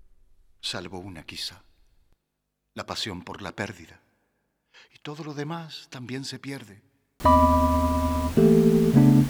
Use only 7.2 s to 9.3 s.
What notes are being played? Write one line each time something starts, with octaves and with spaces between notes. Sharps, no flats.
D#2 B3 C4 D#5 B5 D6
E3 A3 A#3 G4 A4
C#3 A3 B3 D4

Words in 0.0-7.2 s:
salvo una quizá, la pasión por la pérdida. Y todo lo demás también se pierde.